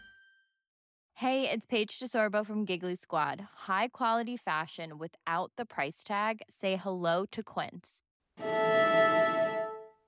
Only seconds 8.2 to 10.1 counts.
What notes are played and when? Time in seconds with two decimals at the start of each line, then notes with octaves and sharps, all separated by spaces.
8.43 A4 E5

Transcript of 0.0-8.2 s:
Hey, it's Paige DeSorbo from Giggly Squad. High quality fashion without the price tag. Say hello to Quince.